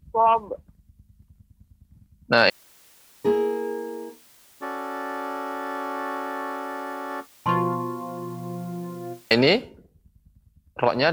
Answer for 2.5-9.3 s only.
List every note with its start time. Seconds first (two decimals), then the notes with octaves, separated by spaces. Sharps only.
3.24 A#3 E4 G#4 A#4
4.62 C#4 F#4 A4 D5
7.46 B2 F3 F4 A5 C6 C#6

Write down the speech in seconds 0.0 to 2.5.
sabr. Nah,